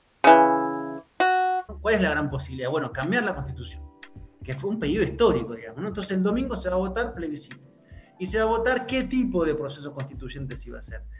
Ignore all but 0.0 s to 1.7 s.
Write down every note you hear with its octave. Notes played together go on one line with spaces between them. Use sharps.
C#3 E3
F#4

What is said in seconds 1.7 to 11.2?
¿Cuál es la gran posibilidad? Bueno, cambiar la constitución, que fue un pedido histórico, digamos. Entonces, el domingo se va a votar plebiscito y se va a votar qué tipo de proceso constituyente se iba a hacer.